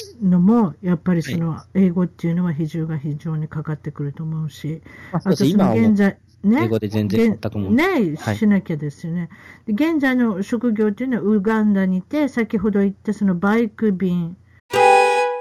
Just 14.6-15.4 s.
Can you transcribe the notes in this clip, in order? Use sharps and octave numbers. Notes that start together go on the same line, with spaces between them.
G4 G#4 B4 G#5